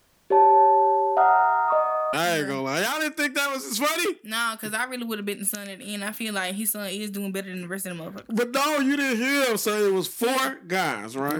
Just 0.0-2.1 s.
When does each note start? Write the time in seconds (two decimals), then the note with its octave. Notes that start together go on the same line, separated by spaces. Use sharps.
0.30 G4 C#5 A5
1.17 E5 F#5 A#5 D#6 F6
1.68 D#5 C#6 D#6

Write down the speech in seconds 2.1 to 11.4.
I ain't gonna lie. Y'all didn't think that was as funny? No, because I really would have been the son at the end. I feel like his son is doing better than the rest of the motherfuckers. But no, you didn't hear him say it was four guys, right?